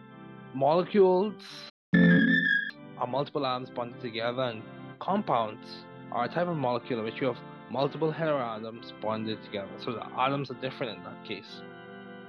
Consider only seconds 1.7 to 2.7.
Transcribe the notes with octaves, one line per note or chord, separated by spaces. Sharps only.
F3 A3 C4 A6
G#6
A6
G#6